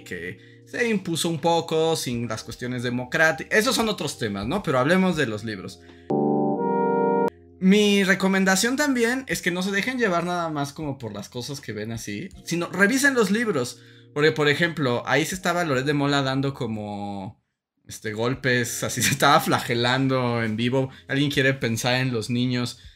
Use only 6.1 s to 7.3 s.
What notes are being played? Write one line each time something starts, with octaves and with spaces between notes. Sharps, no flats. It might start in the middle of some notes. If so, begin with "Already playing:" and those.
Already playing: D2 D3 G3
F2 D3 G3 A#4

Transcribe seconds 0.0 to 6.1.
que se impuso un poco sin las cuestiones democráticas. Esos son otros temas, ¿no? Pero hablemos de los libros.